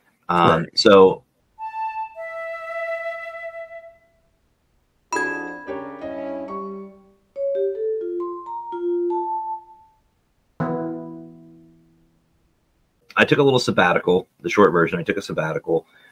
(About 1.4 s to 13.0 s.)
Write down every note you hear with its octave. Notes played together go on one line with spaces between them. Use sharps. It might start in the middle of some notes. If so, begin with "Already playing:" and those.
A5
E5
F2 D4 E4 F#4 G#4 B5 G#6
C#3 C#4 D4 G4 A#4 C#5
G2 C#4 E4 D#5
G3 C#6
C#5
G4
A4
F4
C6
A#5
F4
A5
E3 B3 E4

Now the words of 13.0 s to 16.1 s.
I took a little sabbatical, the short version. I took a sabbatical